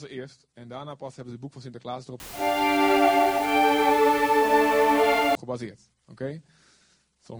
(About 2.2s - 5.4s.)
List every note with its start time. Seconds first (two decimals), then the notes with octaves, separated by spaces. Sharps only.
2.38 D4 G4 F5
3.41 D4 A4 G5
3.94 A5
4.45 A3 D4 A4
4.97 F5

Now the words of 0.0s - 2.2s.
er eerst. En daarna pas hebben ze het boek van Sinterklaas erop